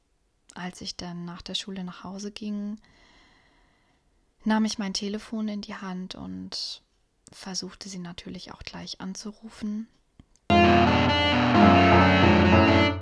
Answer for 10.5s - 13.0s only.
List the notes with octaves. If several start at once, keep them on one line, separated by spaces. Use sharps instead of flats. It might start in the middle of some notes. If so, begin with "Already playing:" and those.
Already playing: F2 G#2 F4
B2
D4
D4
B2
G#2 F4
F#2
A3
F#2
D4
F2 G#2 F#3
F#3
F#2 A2
D4